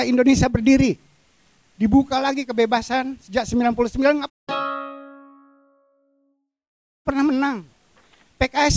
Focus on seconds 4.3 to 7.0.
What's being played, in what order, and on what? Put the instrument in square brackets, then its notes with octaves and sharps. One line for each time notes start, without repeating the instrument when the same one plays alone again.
[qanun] C#4 D#5 E5